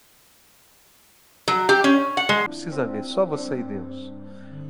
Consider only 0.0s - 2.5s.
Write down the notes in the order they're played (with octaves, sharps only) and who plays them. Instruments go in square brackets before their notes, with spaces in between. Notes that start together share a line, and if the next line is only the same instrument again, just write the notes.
[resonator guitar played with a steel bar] F#3
G4
C#4
F#5
G#3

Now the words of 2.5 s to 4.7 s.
precisa ver, só você e Deus.